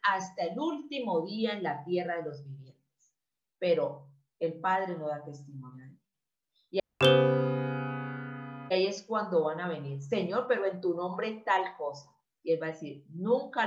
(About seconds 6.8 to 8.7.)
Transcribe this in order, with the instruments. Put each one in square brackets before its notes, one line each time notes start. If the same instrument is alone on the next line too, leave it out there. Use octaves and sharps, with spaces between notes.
[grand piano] C#3 B3 [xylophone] G4 C5 G7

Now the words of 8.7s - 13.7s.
ahí es cuando van a venir, Señor, pero en tu nombre tal cosa. Y él va a decir, nunca